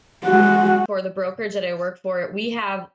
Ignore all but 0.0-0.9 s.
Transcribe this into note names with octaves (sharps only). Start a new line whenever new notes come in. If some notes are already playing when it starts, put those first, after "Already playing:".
G#3 F#4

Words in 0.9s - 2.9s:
for, the brokerage that I work for, we have